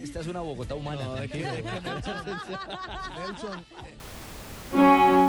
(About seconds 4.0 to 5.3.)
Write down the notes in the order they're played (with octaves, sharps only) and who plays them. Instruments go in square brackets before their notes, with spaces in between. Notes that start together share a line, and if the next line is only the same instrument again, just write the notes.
[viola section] F#3 C#4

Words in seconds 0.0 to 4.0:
Esta es una Bogotá humana. No, es que, es que Nelson, Nelson,